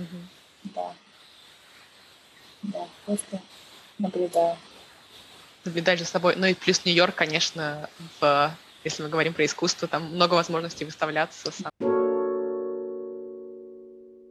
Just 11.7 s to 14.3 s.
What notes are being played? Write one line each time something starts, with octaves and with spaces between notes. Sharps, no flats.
A#3 D4 F#4 A4 A#4 C#5